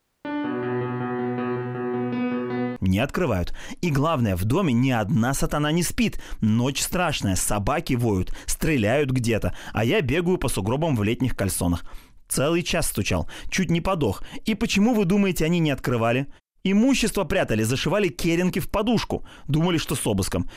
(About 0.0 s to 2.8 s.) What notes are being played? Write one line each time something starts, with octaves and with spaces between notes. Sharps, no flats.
D4
B2
B2
B2
B2
B3
B2
B2
B2
B3
B3
B2
B3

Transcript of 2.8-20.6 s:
Не открывают. И главное, в доме ни одна сатана не спит. Ночь страшная, собаки воют, стреляют где-то, а я бегаю по сугробам в летних кальсонах. Целый час стучал, чуть не подох. И почему, вы думаете, они не открывали? Имущество прятали, зашивали керенки в подушку. Думали, что с обыском.